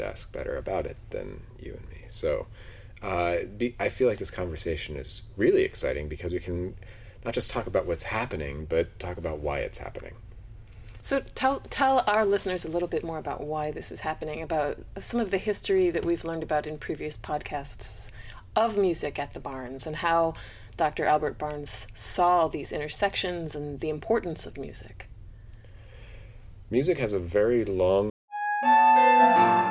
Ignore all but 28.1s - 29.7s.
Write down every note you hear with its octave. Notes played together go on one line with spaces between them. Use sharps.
G#5
B3 C#5 A5
B4 C5
F#3 A#3 E5 F5 G5
G2 A#2 F4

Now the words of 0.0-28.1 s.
ask better about it than you and me? So uh, be, I feel like this conversation is really exciting because we can not just talk about what's happening, but talk about why it's happening. So tell tell our listeners a little bit more about why this is happening, about some of the history that we've learned about in previous podcasts of music at the Barnes and how Dr. Albert Barnes saw these intersections and the importance of music. Music has a very long